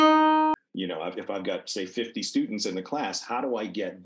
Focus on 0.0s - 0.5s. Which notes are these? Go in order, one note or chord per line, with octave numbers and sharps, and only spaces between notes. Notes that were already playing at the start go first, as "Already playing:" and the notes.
Already playing: D#4